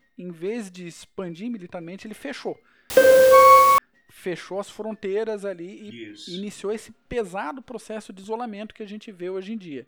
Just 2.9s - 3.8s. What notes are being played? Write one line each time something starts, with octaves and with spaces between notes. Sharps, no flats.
C5
C#6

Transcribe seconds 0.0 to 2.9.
em vez de expandir militarmente, ele fechou.